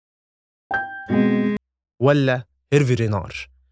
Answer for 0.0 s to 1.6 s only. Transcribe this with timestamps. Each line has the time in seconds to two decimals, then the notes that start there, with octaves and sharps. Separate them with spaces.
0.71 G5 G6
1.10 B2 G#3 C4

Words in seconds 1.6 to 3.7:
ولا هيرفي رينار.